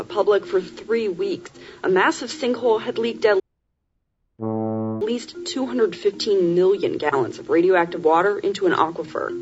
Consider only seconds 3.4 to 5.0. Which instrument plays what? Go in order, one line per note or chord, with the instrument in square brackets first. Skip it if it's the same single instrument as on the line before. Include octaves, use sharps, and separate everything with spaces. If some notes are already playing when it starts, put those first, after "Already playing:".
[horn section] A2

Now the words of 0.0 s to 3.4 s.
the public for three weeks. A massive sinkhole had leaked at